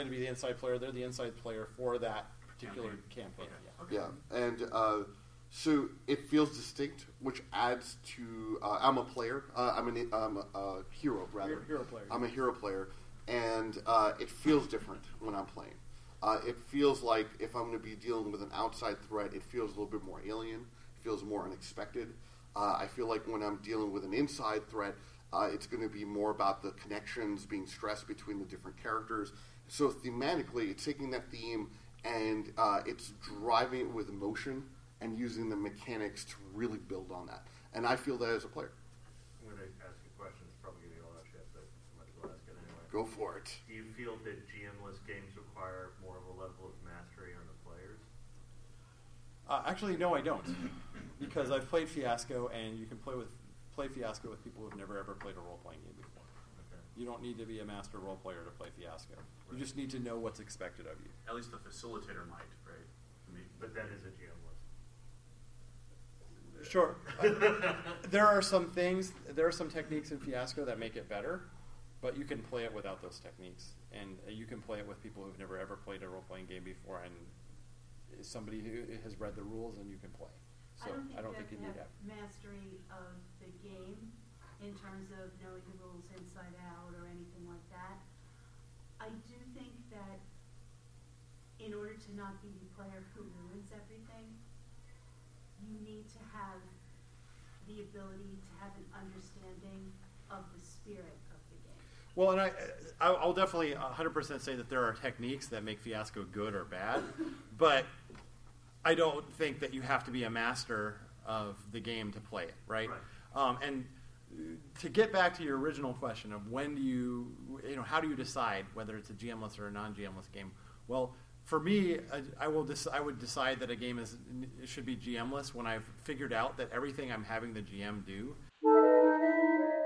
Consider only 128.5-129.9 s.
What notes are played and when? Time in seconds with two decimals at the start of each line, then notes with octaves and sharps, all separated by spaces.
128.63 D#4 A4 A5
128.74 E5
128.82 B4 D#5
129.01 D#4
129.20 D#4 E4 E5
129.40 D#4
129.59 C#5 D#5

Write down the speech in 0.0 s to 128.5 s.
to be the inside player, they're the inside player for that particular campaign. Okay. Yeah. Yeah, and uh, so it feels distinct, which adds to. Uh, I'm a player. Uh, I'm, an, I'm a, a hero, rather. Hero- hero player. I'm a hero player, and uh, it feels different when I'm playing. Uh, it feels like if I'm going to be dealing with an outside threat, it feels a little bit more alien. It feels more unexpected. Uh, I feel like when I'm dealing with an inside threat, uh, it's going to be more about the connections being stressed between the different characters. So thematically, it's taking that theme and uh, it's driving it with emotion and using the mechanics to really build on that. And I feel that as a player. Ask a question that's probably going to get a lot of shit, but I might as well ask it anyway. Go for it. Do you feel that GM-less games require more of a level of mastery on the players? Uh, actually, no, I don't, because I've played Fiasco, and you can play with play Fiasco with people who've never ever played a role playing game before. Okay. You don't need to be a master role player to play Fiasco. You just need to know what's expected of you. At least the facilitator might, right? I mean, But that is a GMless. Sure. there are some things, there are some techniques in Fiasco that make it better, but you can play it without those techniques, and you can play it with people who've never ever played a role playing game before, and somebody who has read the rules, and you can play. So I don't think, you you need that. mastery of the game in terms of knowing the rules inside out or anything like that. I do think that in order to not be the player who ruins everything, you need to have the ability to have an understanding of the spirit of the game. Well, and I, I'll definitely 100% say that there are techniques that make Fiasco good or bad, but I don't think that you have to be a master of the game to play it, right? Right. Um, and to get back to your original question of when do you, you know, how do you decide whether it's a GMless or a non-GMless game? Well, for me, I, I will. Dec- I would decide that a game is should be GMless when I've figured out that everything I'm having the GM do